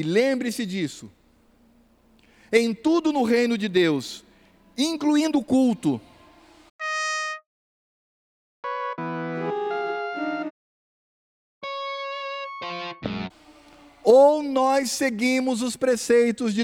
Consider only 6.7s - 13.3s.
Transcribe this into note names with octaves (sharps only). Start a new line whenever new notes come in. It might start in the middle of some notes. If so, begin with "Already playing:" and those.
D#5
B4 C#5
E3 B3
G4 G#4
F5
D4 D#4
C#5 C#6
F4 C5
A#1 F#2 D3 G#3